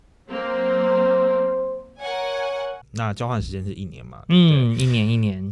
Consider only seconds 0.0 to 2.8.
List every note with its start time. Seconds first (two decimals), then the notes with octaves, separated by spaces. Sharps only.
0.28 F#3 A#3 C4 C5
1.99 A#4 C#5 F#5 G#5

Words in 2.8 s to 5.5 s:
那交换时间是一年嘛？嗯，一年一年。